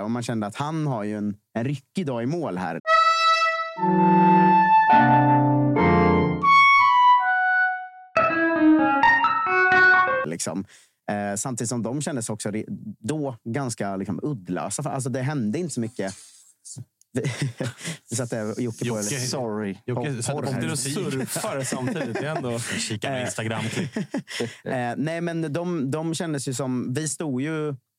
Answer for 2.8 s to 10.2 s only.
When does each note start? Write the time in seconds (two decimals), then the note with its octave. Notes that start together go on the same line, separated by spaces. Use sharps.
2.87 E5
3.78 E3 F#3 A5
4.90 C3 A#3 D4 D#5 F#5
5.76 F2 D3 F3 G#3 A#3 A4 C6
6.44 C#6
6.79 B5
7.20 F#5
8.17 E5
8.30 E4
8.56 D#4
8.79 C#4
9.03 A#5
9.24 E6
9.46 F#4
9.72 F#4
9.94 C#6
10.07 C5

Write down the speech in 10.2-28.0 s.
Liksom. Eh, samtidigt som de kändes också då ganska liksom, uddlösa. Alltså, det hände inte så mycket vi satt där och Jocke på Jocke, Sorry. Jocke satt och surfar samtidigt. Det ändå... Kika på Instagram-klipp. Eh, nej, men de, de kändes ju som... Vi stod ju...